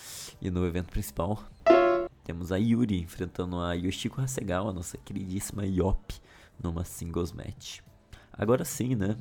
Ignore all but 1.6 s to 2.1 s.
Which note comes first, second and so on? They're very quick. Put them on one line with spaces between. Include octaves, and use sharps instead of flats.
E5 F4 C#5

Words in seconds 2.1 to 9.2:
temos a Yuri enfrentando a Yoshiko Hasegawa, nossa queridíssima Yop, numa singles match. Agora sim, né?